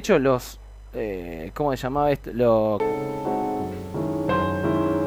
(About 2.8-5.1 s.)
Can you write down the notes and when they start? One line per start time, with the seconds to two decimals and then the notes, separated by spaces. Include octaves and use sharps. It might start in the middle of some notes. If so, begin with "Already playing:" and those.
Already playing: C#3 G#3 C4 D#4 F#4 A4
2.91 C#3
3.25 G#3 C4 D#4 F#4
3.59 F#2
3.94 D#3 G#3 C#4 E4
4.28 F#2 C5
4.63 D#3 G#3 C#4 E4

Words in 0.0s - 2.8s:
hecho, los. Eh, ¿Cómo se llamaba esto? Lo